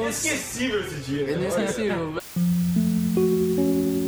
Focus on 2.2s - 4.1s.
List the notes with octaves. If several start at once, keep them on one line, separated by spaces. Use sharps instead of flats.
F3
A3
F#4
C#4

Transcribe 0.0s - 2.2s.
Inesquecível esse dia. né? Inesquecível.